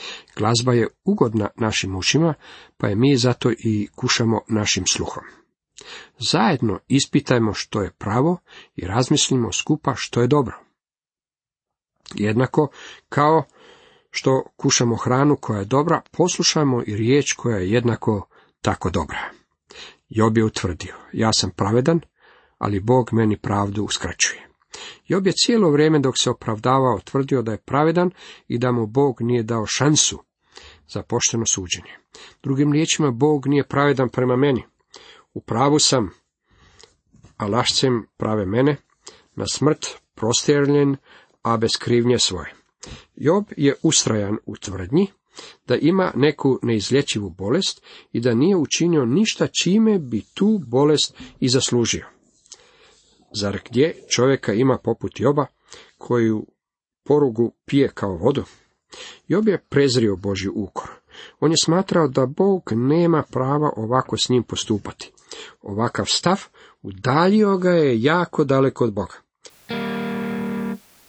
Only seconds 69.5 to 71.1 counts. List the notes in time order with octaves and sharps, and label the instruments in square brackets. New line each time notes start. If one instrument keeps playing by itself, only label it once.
[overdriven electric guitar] G3 A#3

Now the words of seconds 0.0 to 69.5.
Glazba je ugodna našim ušima, pa je mi zato i kušamo našim sluhom. Zajedno ispitajmo što je pravo i razmislimo skupa što je dobro. Jednako kao što kušamo hranu koja je dobra, poslušajmo i riječ koja je jednako tako dobra. Job je utvrdio, ja sam pravedan, ali Bog meni pravdu uskraćuje. Job je cijelo vrijeme dok se opravdavao tvrdio da je pravedan i da mu Bog nije dao šansu za pošteno suđenje. Drugim riječima, Bog nije pravedan prema meni. U pravu sam, a lašcem prave mene, na smrt prostjerljen, a bez krivnje svoje. Job je ustrajan u tvrdnji da ima neku neizlječivu bolest i da nije učinio ništa čime bi tu bolest i zaslužio. Zar gdje čovjeka ima poput Joba, koju porugu pije kao vodu? Job je prezrio Božji ukor. On je smatrao da Bog nema prava ovako s njim postupati. Ovakav stav udaljio ga je jako daleko od Boga.